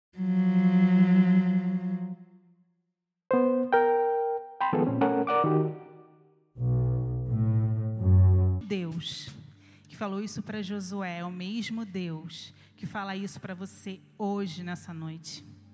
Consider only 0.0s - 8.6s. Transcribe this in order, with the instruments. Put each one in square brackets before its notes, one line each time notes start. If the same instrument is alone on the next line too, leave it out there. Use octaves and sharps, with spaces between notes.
[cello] F3 F#3
[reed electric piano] B3 C5
A#4 G5
G5 B5 C6
D#3 F3 G#3 B3 G#4 A4
A#2 C4 C#4
A3 C#4 A4 A#4 F#5
A#4 D5 F#5 D6
D#3 F#4 G4
[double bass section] B1
A2
F#2